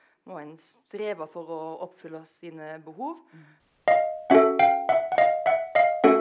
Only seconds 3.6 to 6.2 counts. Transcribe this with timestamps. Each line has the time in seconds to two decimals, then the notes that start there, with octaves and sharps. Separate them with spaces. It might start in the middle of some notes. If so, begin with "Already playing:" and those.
3.88 D#5 F5
4.30 C#4 F#4 A4 E5 F#5
4.59 F5 G5
4.89 E5 F#5
5.12 F#5
5.18 D#5 F5
5.46 E5 F#5
5.75 D#5 F5
6.04 A3 C#4 F#4 A4 E5 F#5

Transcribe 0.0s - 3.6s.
må en streve for å oppfylle sine behov, mm.